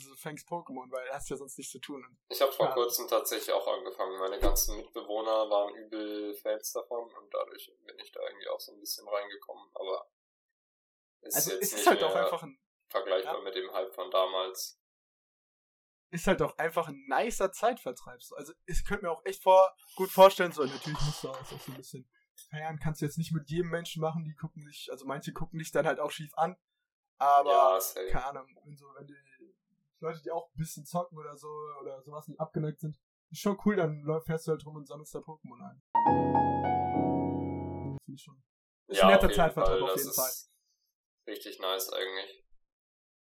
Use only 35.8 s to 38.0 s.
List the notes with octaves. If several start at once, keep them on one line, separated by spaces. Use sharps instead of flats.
A#5
F#2 C#3 F3 B3 D#4 G#5
G#5
F#5
F#2 C#3 F3 B3 D#4
C#3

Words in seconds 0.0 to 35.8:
fängst Pokémon, weil hast ja sonst nichts zu tun. Ich habe vor Ja. kurzem tatsächlich auch angefangen. Meine ganzen Mitbewohner waren übel Fans davon und dadurch bin ich da irgendwie auch so ein bisschen reingekommen. Aber ist also jetzt es ist halt auch einfach ein, vergleichbar ja. mit dem Hype von damals. ist halt auch einfach ein nicer Zeitvertreib. So. Also ich könnte mir auch echt vor, gut vorstellen, so natürlich musst du auch so ein bisschen feiern, kannst du jetzt nicht mit jedem Menschen machen, die gucken sich, also manche gucken dich dann halt auch schief an. Aber ja, keine Ahnung, wenn so, wenn die Leute, die auch ein bisschen zocken oder so oder sowas nicht abgeneigt sind, ist schon cool, dann fährst du halt rum und sammelst da Pokémon ein.